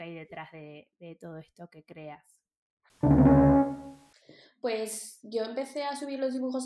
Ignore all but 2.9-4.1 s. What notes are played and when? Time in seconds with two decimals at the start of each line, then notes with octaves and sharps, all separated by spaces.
3.03 D2 C#3 D4
3.10 C#4
3.18 C4
3.25 C#4